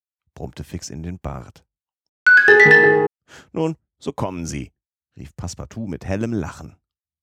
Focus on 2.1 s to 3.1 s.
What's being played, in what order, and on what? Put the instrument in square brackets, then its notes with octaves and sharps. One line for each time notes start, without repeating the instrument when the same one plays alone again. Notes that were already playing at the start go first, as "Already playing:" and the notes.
[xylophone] F#6
G#6
[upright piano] G#4 [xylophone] A6
[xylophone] B6
[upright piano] D#3
[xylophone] A6
[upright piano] G#4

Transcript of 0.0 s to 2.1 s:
brummte Fix in den Bart.